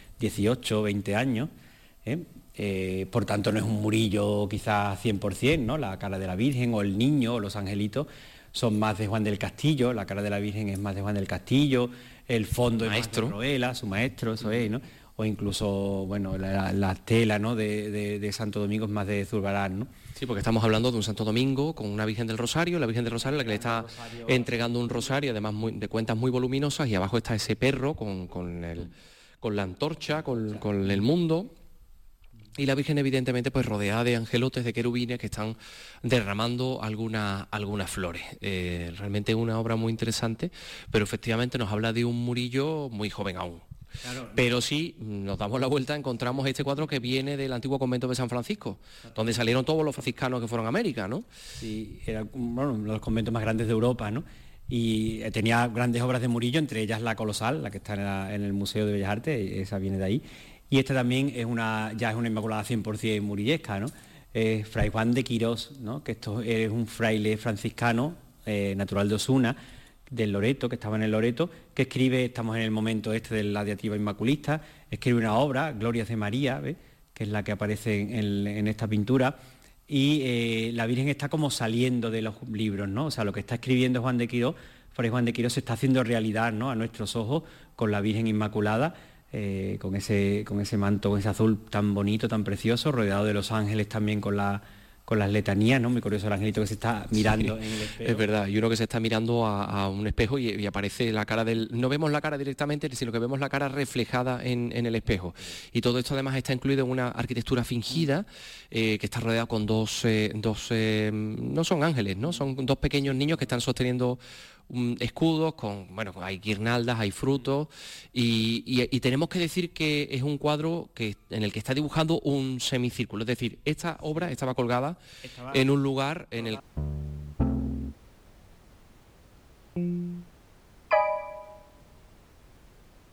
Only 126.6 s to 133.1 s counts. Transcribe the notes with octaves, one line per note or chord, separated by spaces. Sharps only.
D2
C#2 C3 A3 C4
F3
D5 D#5 G#5 B5 D7